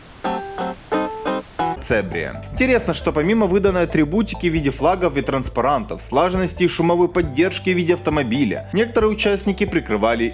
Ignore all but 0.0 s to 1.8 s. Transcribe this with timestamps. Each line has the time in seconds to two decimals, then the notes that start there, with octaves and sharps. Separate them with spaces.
0.24 F#3 A3 C4 G4
0.58 F#3 A3 C4
0.92 G3 C4 D#4 A4
1.25 G3 C4 D#4
1.59 E3 F#4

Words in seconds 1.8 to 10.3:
Цебрия. Интересно, что помимо выданной атрибутики в виде флагов и транспарантов, слаженности и шумовой поддержки в виде автомобиля, некоторые участники прикрывали